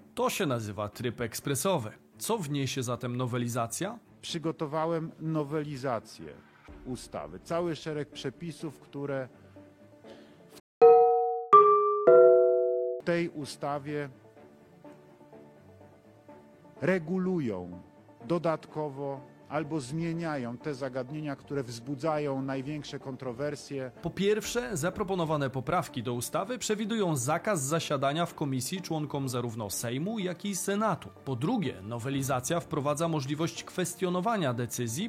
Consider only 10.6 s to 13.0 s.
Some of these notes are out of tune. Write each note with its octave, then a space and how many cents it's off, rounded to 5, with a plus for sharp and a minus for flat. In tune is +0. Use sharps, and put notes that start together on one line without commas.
A#4 +0 F#5 +0
G#4 +0 D6 +0
F#4 +0 B4 +0 E5 +0